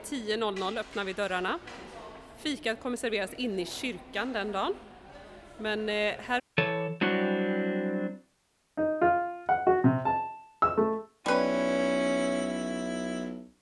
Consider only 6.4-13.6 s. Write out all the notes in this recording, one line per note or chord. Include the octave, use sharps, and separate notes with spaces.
E3 A4 C#5
F#3 G3 C4 D4 E4 F#4
D#4
F4
F#5
F#4
C3
A5
E6
A3
B1 G3 C#4 E4 B4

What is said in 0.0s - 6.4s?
10.00 öppnar vi dörrarna. Fikat kommer serveras inne i kyrkan den dagen. Men eh, här